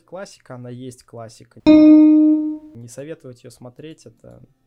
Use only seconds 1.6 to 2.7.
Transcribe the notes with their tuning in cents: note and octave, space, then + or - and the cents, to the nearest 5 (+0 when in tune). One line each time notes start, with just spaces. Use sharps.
D#4 -25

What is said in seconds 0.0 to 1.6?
Классика, она есть классика.